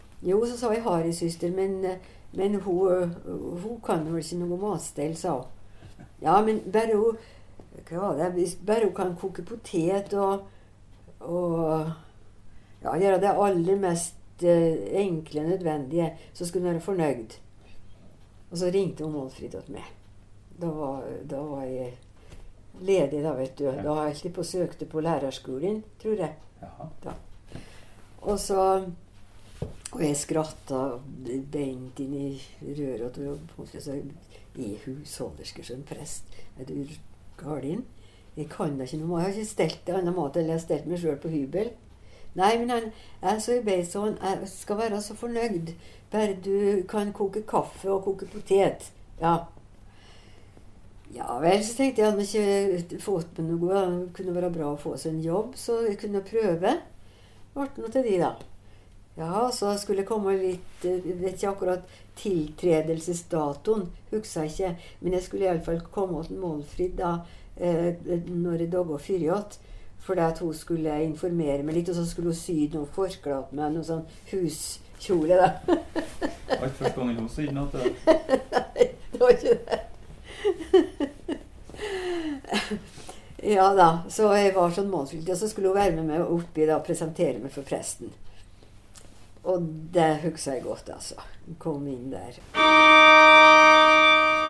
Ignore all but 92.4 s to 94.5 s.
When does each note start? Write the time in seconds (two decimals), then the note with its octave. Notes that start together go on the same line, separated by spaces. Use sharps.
92.55 D#4 D6